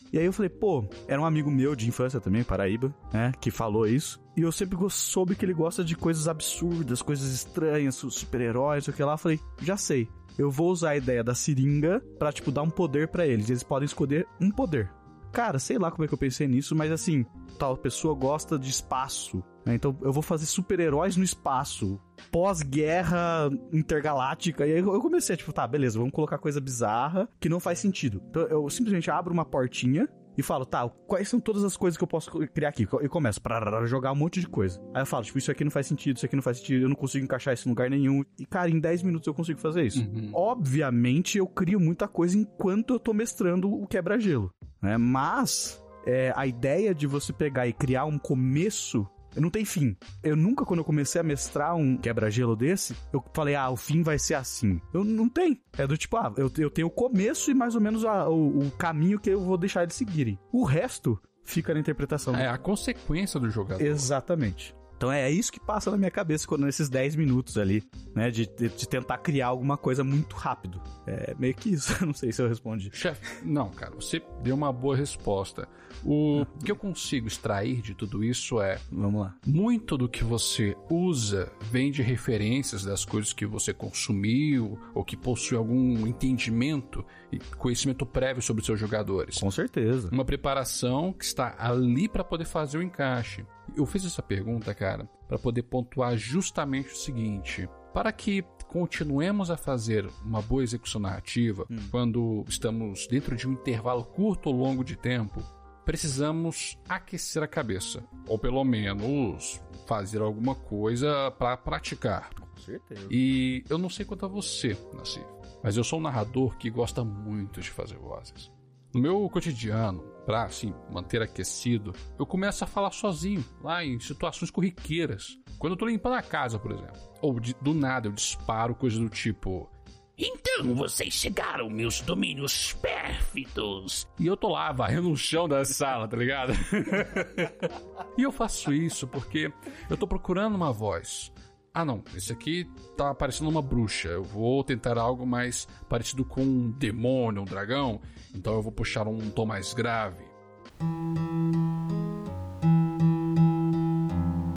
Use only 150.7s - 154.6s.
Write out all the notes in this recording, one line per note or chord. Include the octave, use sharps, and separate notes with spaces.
E3
E3
E3
G#3
F#2
E3
E3
E3
E3
F2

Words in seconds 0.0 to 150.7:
E aí eu falei, pô, era um amigo meu de infância também, Paraíba, né, que falou isso. E eu sempre soube que ele gosta de coisas absurdas, coisas estranhas, su- super-heróis, o que lá. Falei, já sei. Eu vou usar a ideia da seringa pra, tipo, dar um poder pra eles. Eles podem escolher um poder. Cara, sei lá como é que eu pensei nisso, mas assim, tal pessoa gosta de espaço. né? Então eu vou fazer super-heróis no espaço. Pós-guerra intergaláctica. E aí eu comecei, tipo, tá, beleza, vamos colocar coisa bizarra que não faz sentido. Então eu simplesmente abro uma portinha e falo, tá, quais são todas as coisas que eu posso criar aqui? E começo pra jogar um monte de coisa. Aí eu falo, tipo, isso aqui não faz sentido, isso aqui não faz sentido, eu não consigo encaixar isso em lugar nenhum. E, cara, em 10 minutos eu consigo fazer isso. Obviamente, eu crio muita coisa enquanto eu tô mestrando o quebra-gelo, né? Mas, é, a ideia de você pegar e criar um começo não tem fim. Eu nunca, quando eu comecei a mestrar um quebra-gelo desse, eu falei, ah, o fim vai ser assim. Eu não tem. É do tipo, ah, eu, eu tenho o começo e mais ou menos a- o, o caminho que eu vou deixar eles seguirem. O resto fica na interpretação. É a consequência do jogador. Exatamente. Então é isso que passa na minha cabeça quando nesses 10 minutos ali, né? De, de, de tentar criar alguma coisa muito rápido. É meio que isso. Não sei se eu respondi. Chefe, não, cara, você deu uma boa resposta. O que eu consigo extrair de tudo isso é Vamos lá. muito do que você usa vem de referências das coisas que você consumiu ou que possui algum entendimento e conhecimento prévio sobre os seus jogadores. Com certeza. Uma preparação que está ali para poder fazer o encaixe. Eu fiz essa pergunta, cara, para poder pontuar justamente o seguinte: para que continuemos a fazer uma boa execução narrativa, quando estamos dentro de um intervalo curto ou longo de tempo, precisamos aquecer a cabeça, ou pelo menos fazer alguma coisa para praticar. Com certeza. E eu não sei quanto a você, Nassif, mas eu sou um narrador que gosta muito de fazer vozes. No meu cotidiano, pra assim, manter aquecido, eu começo a falar sozinho, lá em situações corriqueiras. Quando eu tô limpando a casa, por exemplo. Ou de- do nada eu disparo coisas do tipo. Então vocês chegaram, meus domínios pérfidos. E eu tô lá varrendo o chão da sala, tá ligado? e eu faço isso porque eu tô procurando uma voz. Ah, não, esse aqui tá parecendo uma bruxa. Eu vou tentar algo mais parecido com um demônio, um dragão. Então eu vou puxar um tom mais grave.